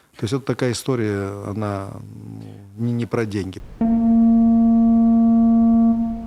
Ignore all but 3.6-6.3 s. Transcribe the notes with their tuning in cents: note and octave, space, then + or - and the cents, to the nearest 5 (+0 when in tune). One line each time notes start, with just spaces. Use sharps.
A#3 -30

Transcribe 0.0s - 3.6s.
То есть это такая история, она не, не про деньги.